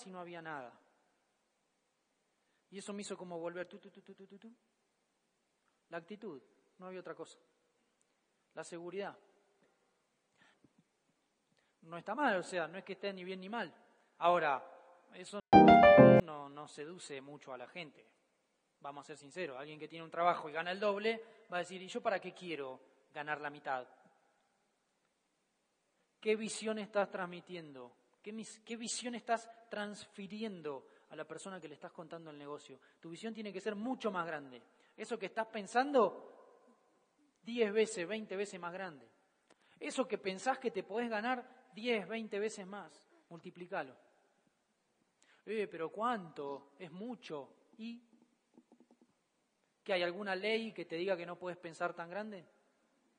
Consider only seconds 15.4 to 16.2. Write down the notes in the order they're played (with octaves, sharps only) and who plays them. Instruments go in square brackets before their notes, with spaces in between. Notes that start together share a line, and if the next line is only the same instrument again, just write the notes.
[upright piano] E3 G3 A#3 D#4 [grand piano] G5
[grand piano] F5
D5
[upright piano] C3 F3 G#3 [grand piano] C5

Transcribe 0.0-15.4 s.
si no había nada? Y eso me hizo como volver, tú, tú, tú, tú, tú, tú. La actitud, no había otra cosa. La seguridad. No está mal, o sea, no es que esté ni bien ni mal. Ahora, eso